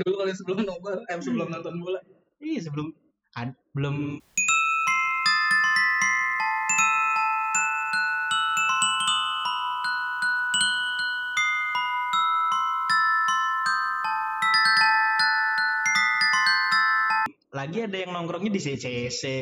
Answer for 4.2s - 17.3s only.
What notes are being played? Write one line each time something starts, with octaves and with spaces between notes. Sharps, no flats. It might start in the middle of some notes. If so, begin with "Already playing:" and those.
D#7
E6 E7
C6 C7
D#6 A6
A6
C6
B6
C6 C7
A5
E7
E6 D#7
A5
F#6 E7
F#6
E6 F#7
E7
C6
F#7
G7
D#6 F#7
B5
F#6
F#6
F#7
F#6 G7
F#6
D#6 C7
B5
E6
C6
E6 A6
C6
D#6 G6
A5
E6 B6
A6
G6
A5 A6
F#6 A6
F#6
C7
D#6 B6
A6
C6
G6
E6 A6
A5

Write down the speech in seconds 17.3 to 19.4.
lagi ada yang nongkrongnya di CCC.